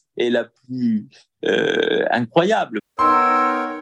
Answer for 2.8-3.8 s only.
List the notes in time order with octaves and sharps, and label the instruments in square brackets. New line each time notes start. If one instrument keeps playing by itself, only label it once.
[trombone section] B3 D#4 [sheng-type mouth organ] A#4 C#5 G5 [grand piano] C6 [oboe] E6